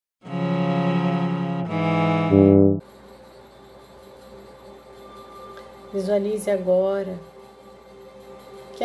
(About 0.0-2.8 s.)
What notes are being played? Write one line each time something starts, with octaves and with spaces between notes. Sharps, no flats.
C#3 F3 F#3
G#2 E3
G2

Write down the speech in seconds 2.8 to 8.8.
Visualize agora que